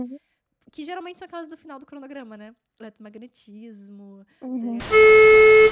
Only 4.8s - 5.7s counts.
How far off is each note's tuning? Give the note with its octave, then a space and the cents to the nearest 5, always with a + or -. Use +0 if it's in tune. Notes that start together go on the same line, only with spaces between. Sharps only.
A4 -25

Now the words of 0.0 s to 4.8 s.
Uhum que geralmente são aquelas do final do cronograma, né? Eletromagnetismo, uhum.